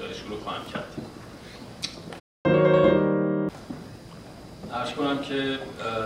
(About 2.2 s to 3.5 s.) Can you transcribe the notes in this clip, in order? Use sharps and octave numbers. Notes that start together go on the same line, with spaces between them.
D#3 F#3 A#3 C5
C#5
C5
C#5
D#3 G3 A#3 C5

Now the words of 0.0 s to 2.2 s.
شروع خواهم کرد.